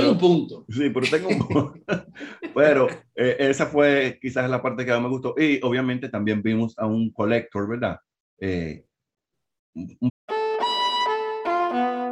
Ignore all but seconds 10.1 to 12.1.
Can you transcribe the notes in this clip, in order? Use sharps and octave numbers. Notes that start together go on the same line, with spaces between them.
A4
B5
A4
F4
B3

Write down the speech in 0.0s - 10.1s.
pero, un punto. Sí, pero tengo un punto. pero eh, esa fue quizás la parte que más me gustó. Y obviamente también vimos a un collector, ¿verdad? Eh, un